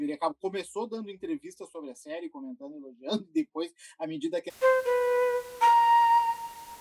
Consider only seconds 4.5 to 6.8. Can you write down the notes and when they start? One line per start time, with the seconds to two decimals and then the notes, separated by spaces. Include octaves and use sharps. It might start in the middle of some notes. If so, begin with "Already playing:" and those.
4.62 C5
4.85 B4
5.61 A#5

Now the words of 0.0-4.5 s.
Ele acabou, começou dando entrevistas sobre a série, comentando, elogiando, e depois, à medida que